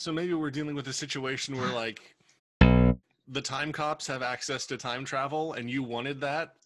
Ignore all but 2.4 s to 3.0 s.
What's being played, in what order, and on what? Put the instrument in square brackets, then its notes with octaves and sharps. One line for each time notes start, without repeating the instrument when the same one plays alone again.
[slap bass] B1